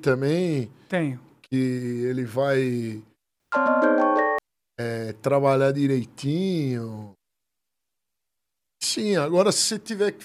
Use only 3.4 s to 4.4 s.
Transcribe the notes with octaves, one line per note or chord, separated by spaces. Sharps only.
C4 C#5 D5 A5 C6 F6
B3 D#5
D#4 G#4 C5 C#5 G6
G5 A5 C#6
A4 D5 A#6